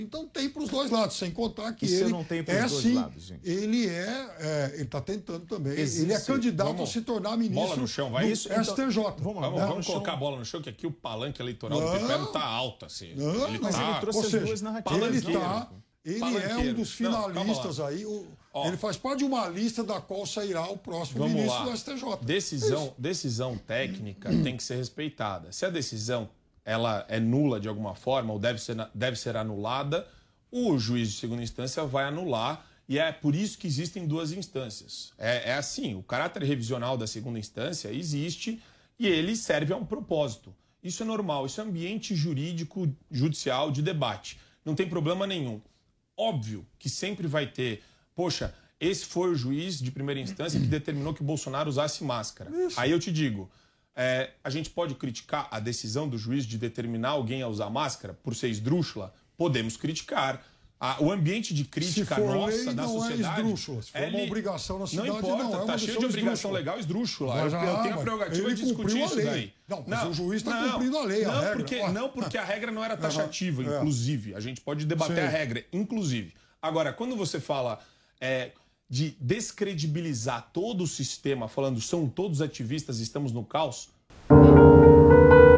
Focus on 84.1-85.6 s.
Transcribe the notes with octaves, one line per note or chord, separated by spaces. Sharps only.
F1 D#2 D3 A#4
G#4
A#4
A#4
B4
B4
A#4